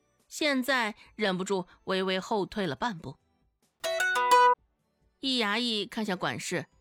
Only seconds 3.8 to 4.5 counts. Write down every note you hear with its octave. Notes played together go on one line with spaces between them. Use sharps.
F#4 E5
F#5
B3
B4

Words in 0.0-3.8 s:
现在忍不住微微后退了半步。